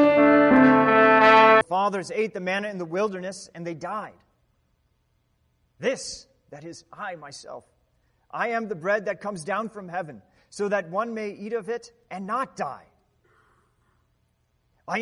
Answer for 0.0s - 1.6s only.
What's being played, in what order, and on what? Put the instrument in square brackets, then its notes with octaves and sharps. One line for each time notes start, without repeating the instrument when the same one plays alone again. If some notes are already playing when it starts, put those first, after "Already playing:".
Already playing: [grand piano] D4
[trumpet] A3
[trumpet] A3 [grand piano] C4
[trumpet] A3
A3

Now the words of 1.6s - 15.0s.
fathers ate the manna in the wilderness and they died. This, that is, I myself, I am the bread that comes down from heaven, so that one may eat of it and not die. I